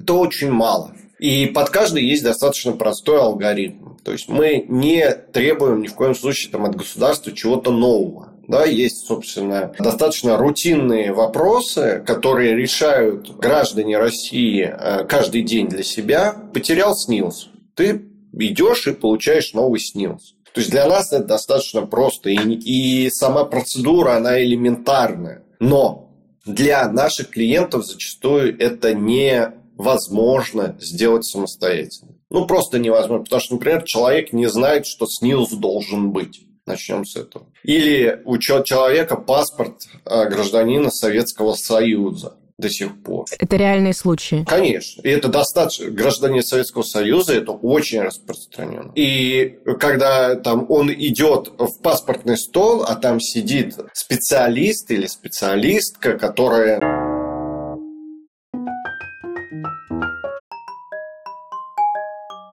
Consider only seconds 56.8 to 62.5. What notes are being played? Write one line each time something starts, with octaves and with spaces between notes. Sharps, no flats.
D2 B2 D#4
B3
F#5
G6
D#7
F4
A#6
D#3
E6
E2
F6
C#5
A#5
B5
D#5
B5
C6
G#5
D#5
D6